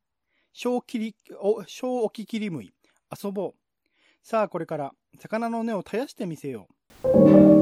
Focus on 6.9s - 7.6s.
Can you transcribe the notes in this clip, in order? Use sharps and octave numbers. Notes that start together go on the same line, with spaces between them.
C5
D#3 G3 A#3 C#4 C#5
D5